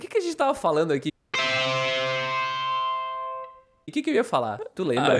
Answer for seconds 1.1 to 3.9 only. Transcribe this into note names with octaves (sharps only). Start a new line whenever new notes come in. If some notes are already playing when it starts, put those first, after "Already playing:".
C5 E5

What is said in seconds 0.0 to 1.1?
O que, que a gente tava falando aqui?